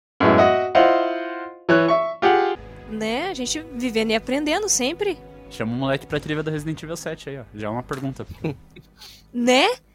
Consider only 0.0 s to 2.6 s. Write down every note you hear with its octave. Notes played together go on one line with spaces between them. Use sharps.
F#2 A2 G#3 B3 E4
F#4 D#5 E5 F#5 D#6
E4 F4 C5 D#5 F5 F#5
E3 C#5 F#6
E5 C#6
F4 G4 G#4 F#5